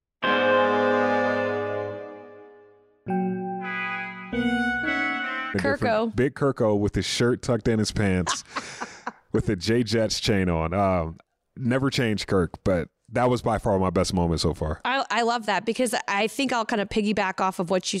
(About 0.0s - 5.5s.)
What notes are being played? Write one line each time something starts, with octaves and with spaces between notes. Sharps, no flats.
D2 G#2 G#3 B3 C5 D5
A#2 F#3 G5
E4 G#4 B4
B1 A#3 B3 F#5
C#4 D#4 C#5 E5 F#5
C4